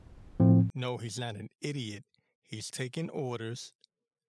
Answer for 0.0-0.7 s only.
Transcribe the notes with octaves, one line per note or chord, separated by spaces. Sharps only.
A2 F3 C4